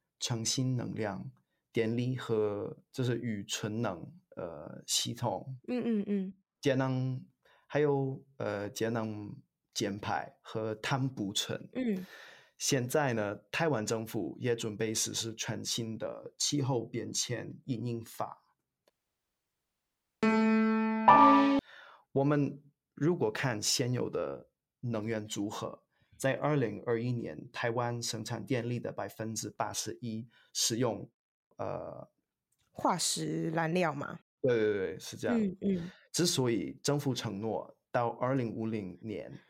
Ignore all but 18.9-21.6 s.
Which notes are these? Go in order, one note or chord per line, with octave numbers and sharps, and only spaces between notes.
A3
C#4 A5 D6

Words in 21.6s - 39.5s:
我们如果看现有的能源组合，在二零二一年，台湾生产电力的百分之八十一使用呃化石燃料嘛？对对对，是这样。嗯嗯。之所以政府承诺到二零五零年，